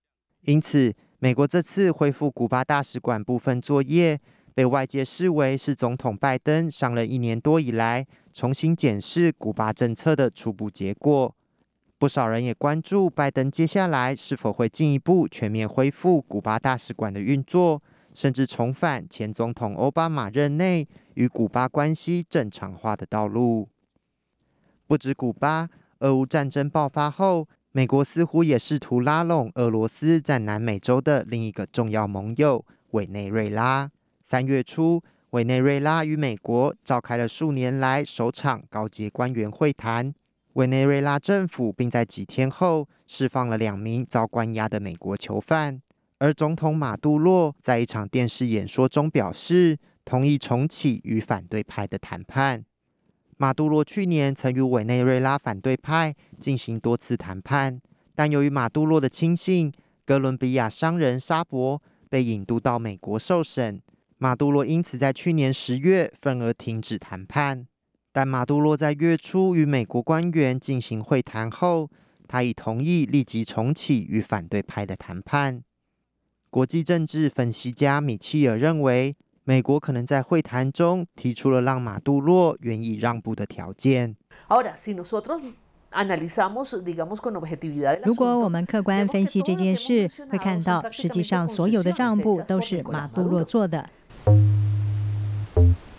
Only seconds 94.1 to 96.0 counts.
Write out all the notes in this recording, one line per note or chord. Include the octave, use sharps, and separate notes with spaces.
G#2
F2